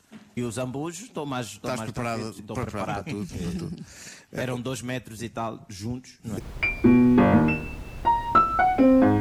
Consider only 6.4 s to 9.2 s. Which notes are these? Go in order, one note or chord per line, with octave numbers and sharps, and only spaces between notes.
D7
B2
G1
D#2
E7
A#5
E6
F#5
C4
G#2